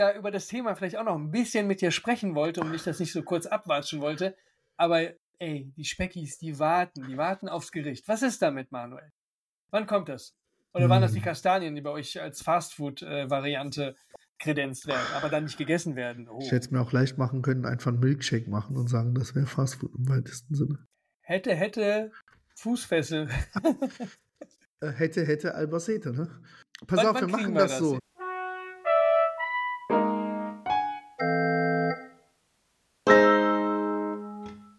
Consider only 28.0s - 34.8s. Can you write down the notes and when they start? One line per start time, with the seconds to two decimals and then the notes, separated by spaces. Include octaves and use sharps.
28.19 F#4
28.85 D5 E5
29.39 B5
29.90 G#3 A#3 D#4 A#4 D#5
30.66 F#5 G#5
31.20 E3 C4 A4 D#5 F5 G6
33.07 G#3 D#4 C5 E6 A#6